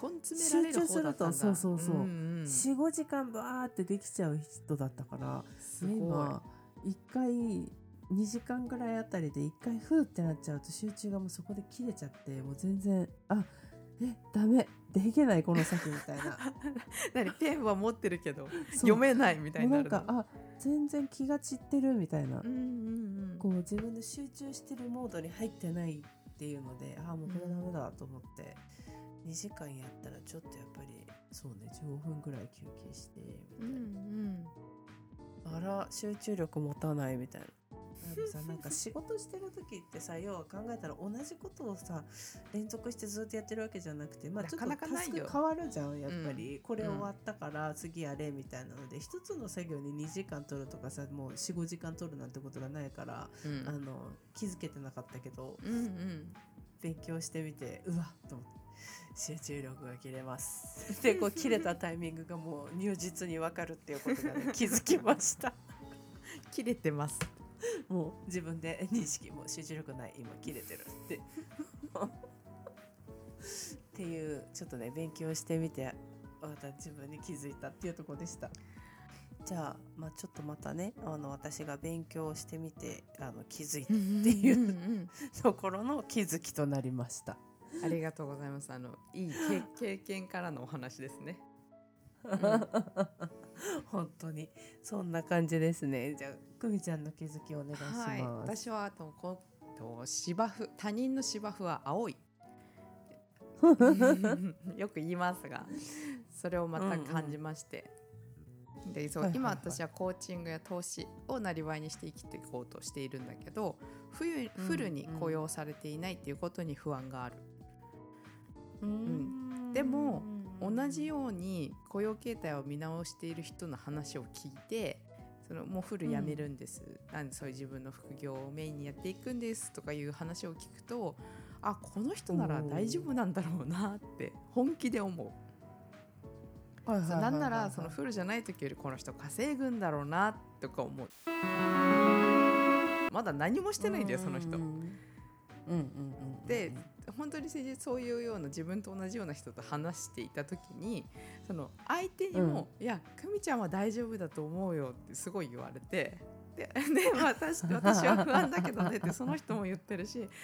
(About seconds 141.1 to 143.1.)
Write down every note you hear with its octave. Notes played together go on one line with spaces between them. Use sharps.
E4
F#3
F#3
C#4
G#3
E4
C#4
E4
C#4
E4
E4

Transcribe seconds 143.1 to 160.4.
まだ何もしてないんだよその人。うん。うんうんうんで本当に誠実そういうような自分と同じような人と話していた時にその相手にも「いや久美ちゃんは大丈夫だと思うよ」ってすごい言われて。で で私私は不安だけどねってその人も言ってるし